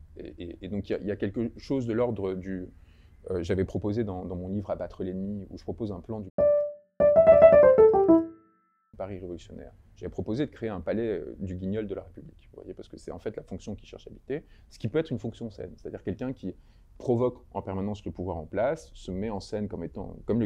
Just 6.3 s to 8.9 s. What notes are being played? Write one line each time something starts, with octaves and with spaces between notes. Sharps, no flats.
D5
D5
E5
E5
D5
E5
D5
C5
A4
G4
E4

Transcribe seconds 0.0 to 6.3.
Et, donc il y a- il y, a quelque chose de l'ordre du. euh, J'avais proposé dans, dans mon livre Abattre l'ennemi, où je propose un plan du